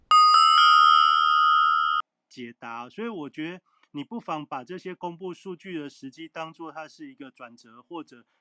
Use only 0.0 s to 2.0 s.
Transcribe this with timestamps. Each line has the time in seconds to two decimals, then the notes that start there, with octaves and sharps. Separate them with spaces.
0.11 D#6
0.34 E6
0.58 F6